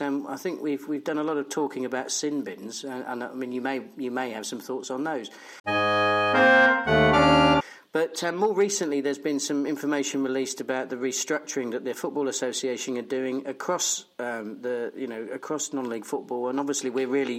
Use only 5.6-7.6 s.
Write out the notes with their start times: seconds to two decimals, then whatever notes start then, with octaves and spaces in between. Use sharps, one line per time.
5.67 G#2 D#5 G#5
6.33 A#3 C4 A#4 C5
6.86 D#2 A3 F#5
7.13 D#2 C#4 D4 D6 F6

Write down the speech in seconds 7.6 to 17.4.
But um, more recently, there's been some information released about the restructuring that the Football Association are doing across um, the, you know, across non-league football, and obviously we're really